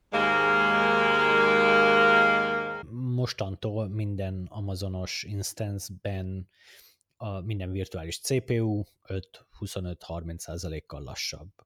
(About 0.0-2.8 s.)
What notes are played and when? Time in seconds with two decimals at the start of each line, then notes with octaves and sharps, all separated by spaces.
0.13 D#2 G#2 G#3 A#3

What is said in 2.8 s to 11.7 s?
Mostantól minden Amazonos instance-ben a minden virtuális CPU 5-25-30 százalékkal lassabb.